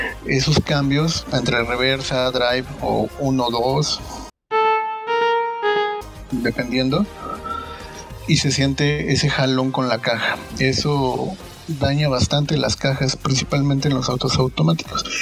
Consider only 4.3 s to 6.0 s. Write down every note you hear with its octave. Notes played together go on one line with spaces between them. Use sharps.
A4
A#4
G#4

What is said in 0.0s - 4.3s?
esos cambios entre reversa, drive o 1 2,